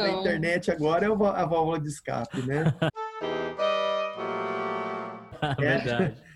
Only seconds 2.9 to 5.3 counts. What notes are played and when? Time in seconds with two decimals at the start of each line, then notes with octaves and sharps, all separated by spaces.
2.96 A4
3.20 E2 C3 E3 D#4 G4 G#4
3.59 G3 B4 D5 D#5
4.16 A#2 F3 F#3 A3 G4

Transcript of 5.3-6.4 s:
É, Verdade.